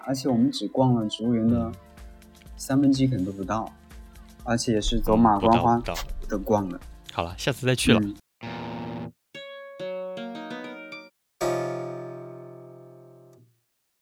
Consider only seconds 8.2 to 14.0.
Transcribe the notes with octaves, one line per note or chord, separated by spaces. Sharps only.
E2 A#2
C#5
F#3
A#3
D#4
B3
A#4
D6
C3 F3 C#4 D#4 F4